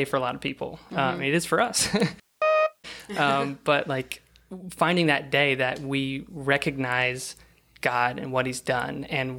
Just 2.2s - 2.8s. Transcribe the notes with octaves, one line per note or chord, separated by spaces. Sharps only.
D#5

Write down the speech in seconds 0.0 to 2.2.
for a lot of people. Um, it is for us.